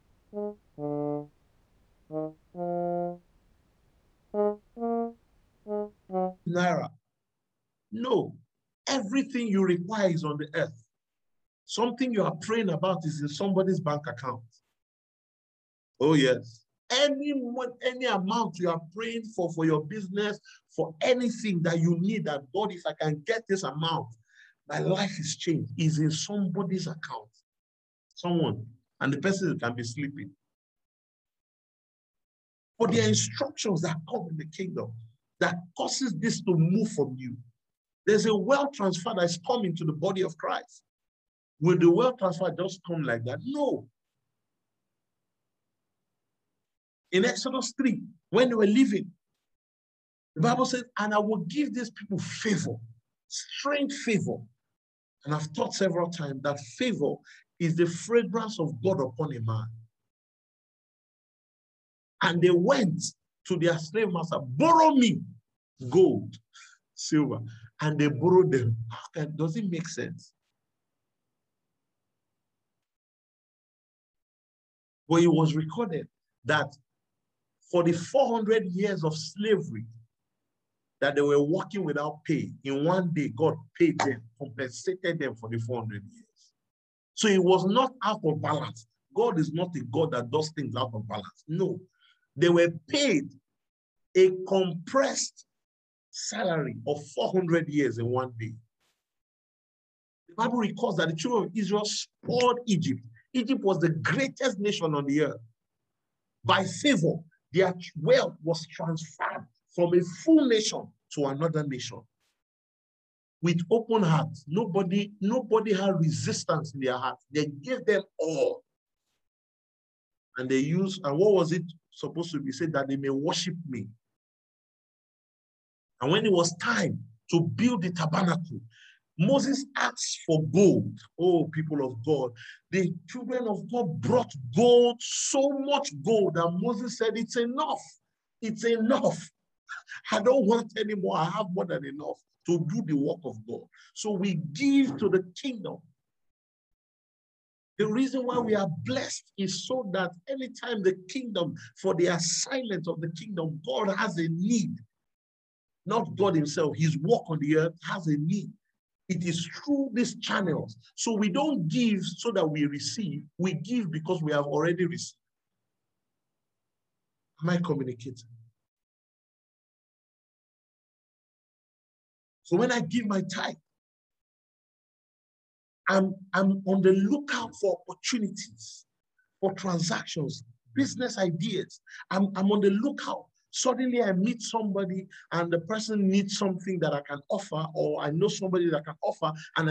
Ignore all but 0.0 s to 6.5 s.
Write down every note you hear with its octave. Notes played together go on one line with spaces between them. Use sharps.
G#3
D3
D#3
F3
G#3
A#3
G#3
F#3